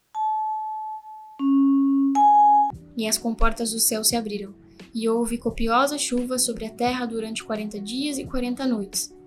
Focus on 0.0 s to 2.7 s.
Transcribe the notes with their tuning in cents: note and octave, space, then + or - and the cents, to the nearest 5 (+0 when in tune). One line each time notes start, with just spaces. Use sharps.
A5 -30
C#4 -15
G#5 +5